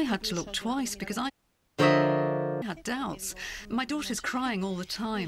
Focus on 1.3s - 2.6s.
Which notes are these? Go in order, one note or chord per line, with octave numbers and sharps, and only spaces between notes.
D3 F3 A#4 C#5 D#5 E5